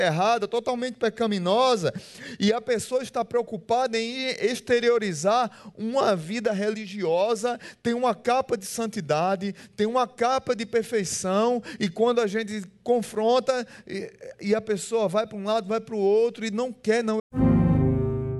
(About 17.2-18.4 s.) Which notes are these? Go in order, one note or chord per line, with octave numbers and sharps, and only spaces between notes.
G#1 D#2 F3 C4
C3